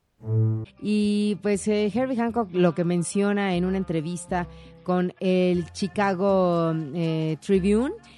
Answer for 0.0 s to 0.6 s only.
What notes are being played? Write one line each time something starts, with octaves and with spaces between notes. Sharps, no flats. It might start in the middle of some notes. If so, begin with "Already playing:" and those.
A2